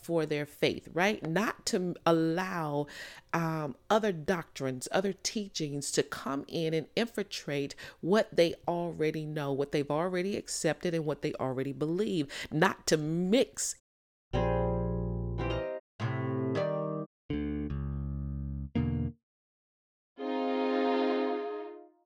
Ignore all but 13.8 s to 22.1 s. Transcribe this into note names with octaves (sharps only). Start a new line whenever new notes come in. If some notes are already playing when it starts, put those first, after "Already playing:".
A#1 F3 G3 C4 G#4
E3 C4 G4
D#5 F5 A#5
A2 C3
D#3 G3 D5
D2 D3
C#2
E2 B2 D3 A#3
C4 D#4 F4 G#4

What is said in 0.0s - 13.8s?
for their faith right? Not to allow um, other doctrines other teachings to come in and infiltrate what they already know what they've already accepted and what they already believe not to mix